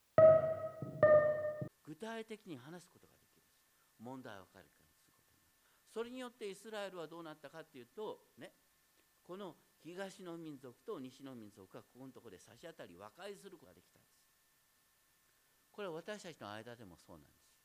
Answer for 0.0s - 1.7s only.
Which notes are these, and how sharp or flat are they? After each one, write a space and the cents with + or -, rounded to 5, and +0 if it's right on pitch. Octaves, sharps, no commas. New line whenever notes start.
D#5 +35
D#5 -45